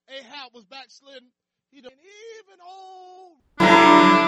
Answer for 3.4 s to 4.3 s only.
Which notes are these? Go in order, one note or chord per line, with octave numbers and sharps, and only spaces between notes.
D3 F#3 G3 D4 E4 A#5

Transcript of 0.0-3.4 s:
Ahab was backslidden. He and even old